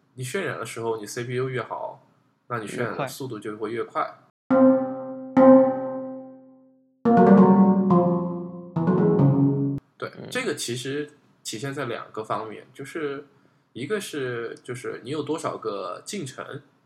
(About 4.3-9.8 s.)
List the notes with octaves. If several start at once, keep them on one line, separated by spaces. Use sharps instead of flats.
C4
C4
A#3
F#3
G3
F#3
F3
E3
F#3
G#3
C#3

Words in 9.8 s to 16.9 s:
对，这个其实体现在两个方面，就是一个是就是你有多少个进程，